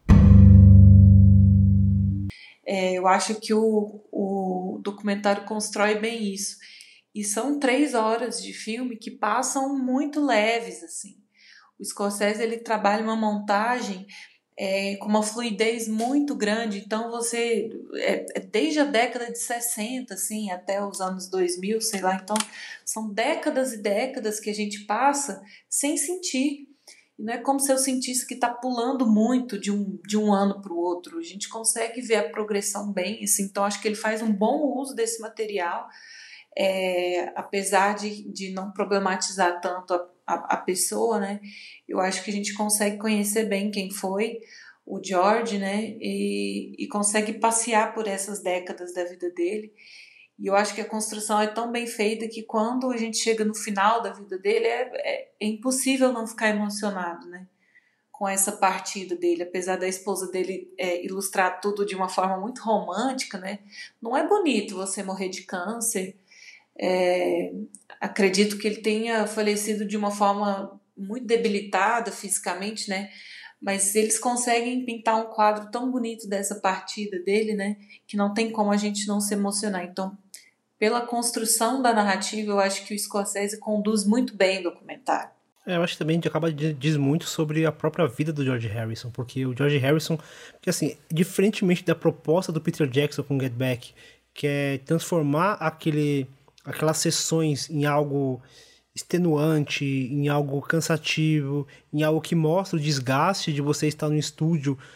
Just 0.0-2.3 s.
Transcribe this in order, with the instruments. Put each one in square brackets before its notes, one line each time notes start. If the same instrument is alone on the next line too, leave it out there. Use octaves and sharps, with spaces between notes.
[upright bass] D2 G2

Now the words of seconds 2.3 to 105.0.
É, eu acho que o, o documentário constrói bem isso. E são três horas de filme que passam muito leves, assim. O Scorsese ele trabalha uma montagem é, com uma fluidez muito grande. Então você é, é, desde a década de 60 assim até os anos 2000, sei lá. Então são décadas e décadas que a gente passa sem sentir. E não é como se eu sentisse que está pulando muito de um, de um ano para o outro. A gente consegue ver a progressão bem. Assim, então acho que ele faz um bom uso desse material. É, apesar de, de não problematizar tanto a, a, a pessoa, né? Eu acho que a gente consegue conhecer bem quem foi o George, né? E, e consegue passear por essas décadas da vida dele. E eu acho que a construção é tão bem feita que quando a gente chega no final da vida dele, é, é, é, impossível não ficar emocionado, né? Com essa partida dele, apesar da esposa dele é, ilustrar tudo de uma forma muito romântica, né? Não é bonito você morrer de câncer. É, acredito que ele tenha falecido de uma forma muito debilitada fisicamente, né? Mas eles conseguem pintar um quadro tão bonito dessa partida dele, né? Que não tem como a gente não se emocionar. Então, pela construção da narrativa, eu acho que o Scorsese conduz muito bem o documentário. É, eu acho que também acaba diz muito sobre a própria vida do George Harrison, porque o George Harrison, porque assim, diferentemente da proposta do Peter Jackson com Get Back, que é transformar aquele aquelas sessões em algo extenuante, em algo cansativo, em algo que mostra o desgaste de você estar no estúdio